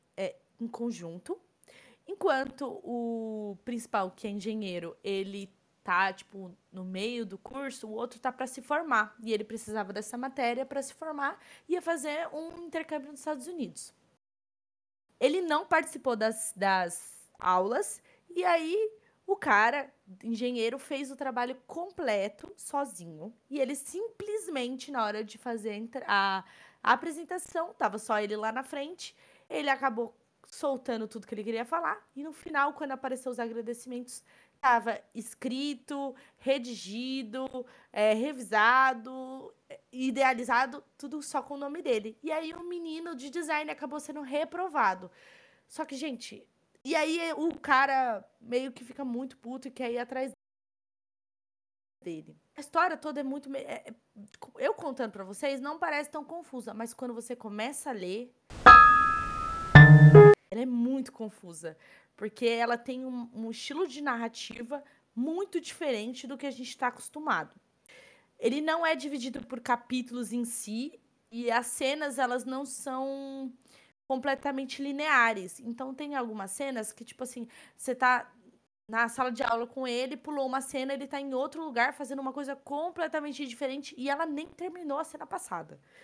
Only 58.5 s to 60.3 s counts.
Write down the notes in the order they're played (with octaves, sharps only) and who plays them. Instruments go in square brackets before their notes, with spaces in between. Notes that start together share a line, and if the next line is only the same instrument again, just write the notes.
[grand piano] D#6 E6 G#6
[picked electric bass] D3 D#3 [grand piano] A6
[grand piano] G#4